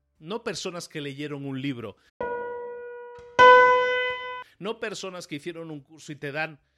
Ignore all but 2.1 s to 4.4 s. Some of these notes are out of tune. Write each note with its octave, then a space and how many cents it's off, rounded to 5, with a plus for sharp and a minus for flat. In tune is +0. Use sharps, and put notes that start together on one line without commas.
B4 -40
B4 +20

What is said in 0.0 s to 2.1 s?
No personas que leyeron un libro,